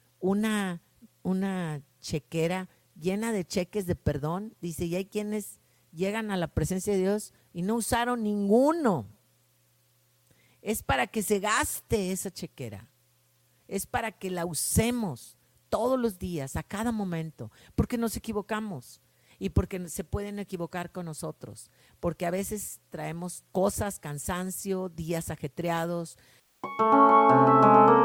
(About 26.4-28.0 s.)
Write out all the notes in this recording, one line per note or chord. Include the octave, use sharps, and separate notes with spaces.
C#6
A3
C#4
C#6
C3
E5
G#3
A4
A#3